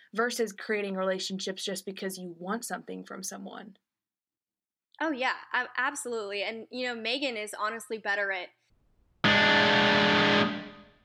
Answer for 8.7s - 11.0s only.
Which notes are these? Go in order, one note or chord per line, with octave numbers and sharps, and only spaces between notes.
G#3 D4